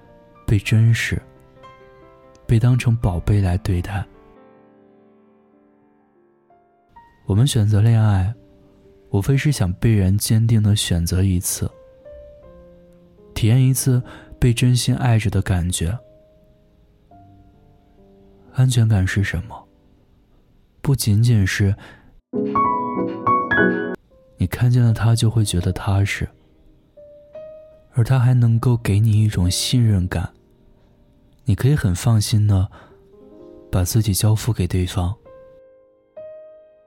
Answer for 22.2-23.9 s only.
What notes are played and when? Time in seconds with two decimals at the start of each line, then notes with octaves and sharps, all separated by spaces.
22.33 C#3 G#3 B3
22.55 C#6
22.64 B5
22.95 F#3 C#4 E4 B4
23.27 C#6
23.51 G#6
23.57 F#3 B3 E4 G#4 F#6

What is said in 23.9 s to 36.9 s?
你看见了他，就会觉得踏实，而他还能够给你一种信任感。你可以很放心的把自己交付给对方。